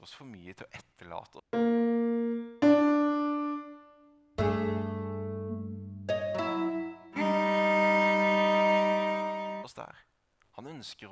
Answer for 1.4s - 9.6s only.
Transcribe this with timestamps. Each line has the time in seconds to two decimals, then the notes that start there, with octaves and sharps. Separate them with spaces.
1.53 A#3
2.62 D4
4.38 G2 A3 D4 G#4
6.09 C#5 D#5
6.34 F#3 E4
7.15 G3 D#4